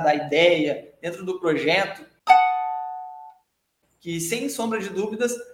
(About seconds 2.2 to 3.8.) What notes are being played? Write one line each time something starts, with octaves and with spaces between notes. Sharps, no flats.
F#5 A5 D#6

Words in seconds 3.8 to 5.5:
que sem sombra de dúvidas